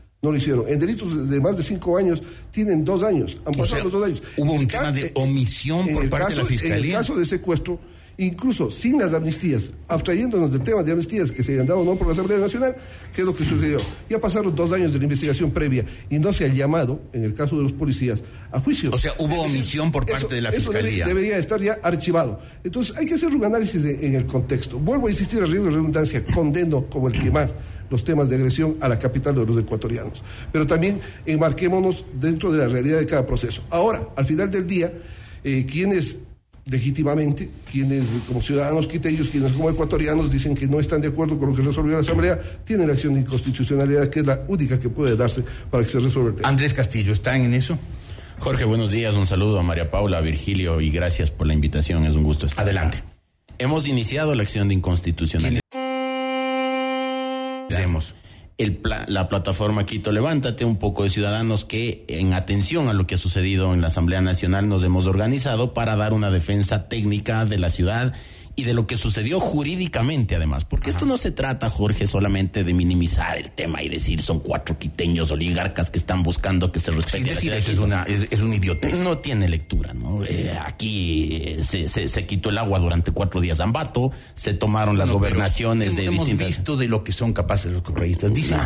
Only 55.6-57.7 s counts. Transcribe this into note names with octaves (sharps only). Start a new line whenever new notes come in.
C4